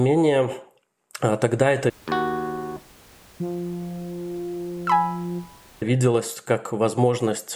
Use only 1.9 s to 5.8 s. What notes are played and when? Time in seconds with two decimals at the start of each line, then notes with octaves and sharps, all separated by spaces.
2.08 D#2 F#4
3.40 F3
4.87 G#5 B5 E6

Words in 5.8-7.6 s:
виделось как возможность